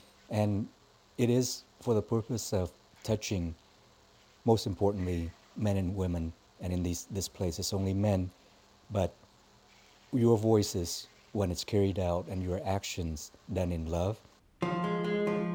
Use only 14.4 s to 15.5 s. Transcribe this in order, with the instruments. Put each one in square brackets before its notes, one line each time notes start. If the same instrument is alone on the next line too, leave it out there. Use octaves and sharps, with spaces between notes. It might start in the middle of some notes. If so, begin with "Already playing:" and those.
[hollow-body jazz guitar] F3
G#3
G#3
F3